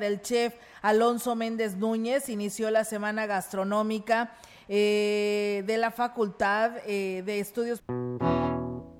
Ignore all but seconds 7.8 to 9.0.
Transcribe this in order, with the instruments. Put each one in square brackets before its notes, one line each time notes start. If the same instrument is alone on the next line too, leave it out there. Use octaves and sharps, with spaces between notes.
[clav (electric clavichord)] B2
[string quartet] E2 E3 C#4 [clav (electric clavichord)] B2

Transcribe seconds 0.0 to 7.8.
del chef Alonso Méndez Núñez inició la semana gastronómica eh, de la Facultad eh, de Estudios